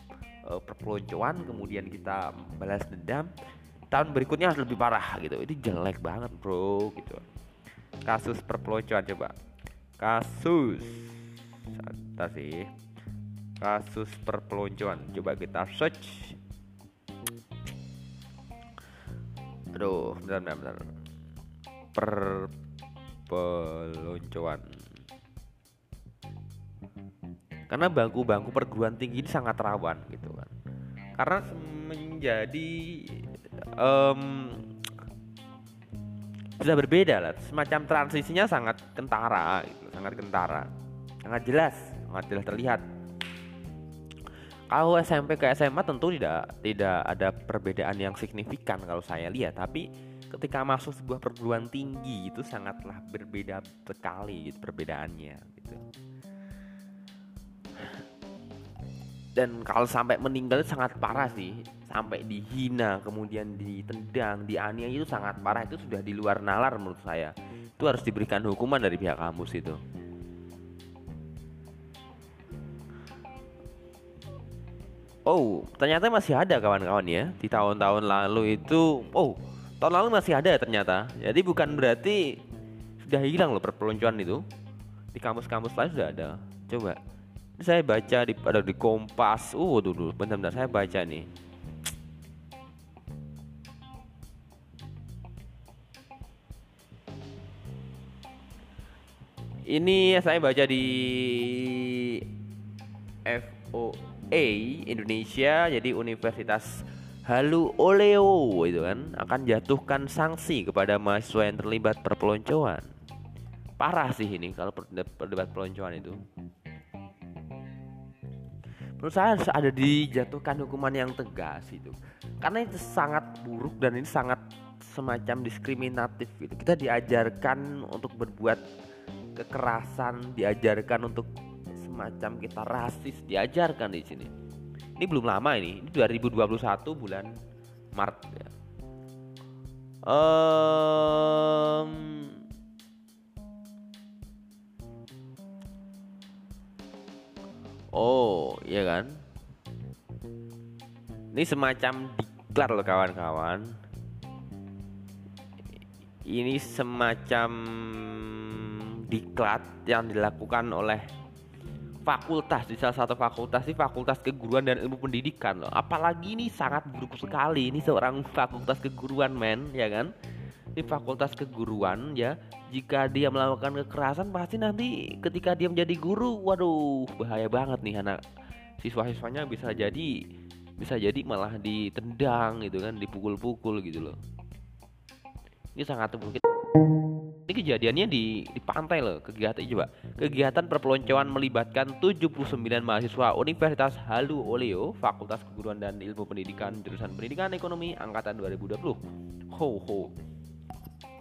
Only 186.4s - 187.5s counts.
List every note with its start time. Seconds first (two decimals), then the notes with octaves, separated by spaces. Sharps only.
186.44 A#4
186.75 D#3